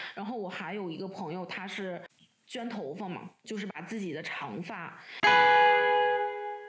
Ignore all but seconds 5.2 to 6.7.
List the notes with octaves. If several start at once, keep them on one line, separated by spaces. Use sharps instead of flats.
G#4 B4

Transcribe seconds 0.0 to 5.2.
然后我还有一个朋友，他是捐头发嘛，就是把自己的长发，